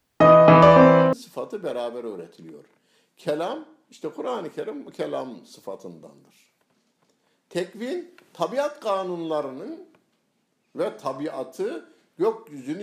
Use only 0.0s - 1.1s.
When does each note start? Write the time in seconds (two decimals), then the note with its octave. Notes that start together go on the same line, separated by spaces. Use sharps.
0.20 E3 D#5
0.48 E3
0.62 D5
0.76 C4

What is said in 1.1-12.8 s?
sıfatı beraber öğretiliyor. Kelam, işte Kur'an-ı Kerim kelam sıfatındandır. Tekvin, tabiat kanunlarının ve tabiatı, gökyüzünü,